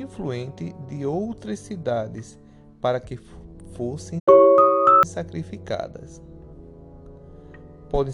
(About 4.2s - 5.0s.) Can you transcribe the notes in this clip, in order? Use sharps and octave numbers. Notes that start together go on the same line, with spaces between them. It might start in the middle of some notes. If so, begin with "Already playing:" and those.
E4 G4 C#5 C#6
D#6
E6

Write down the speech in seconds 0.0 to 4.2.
influentes de outras cidades para que fossem